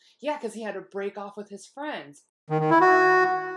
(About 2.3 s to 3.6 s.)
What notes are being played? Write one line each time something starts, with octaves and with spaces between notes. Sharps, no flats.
D#3
D#3
E4
F#4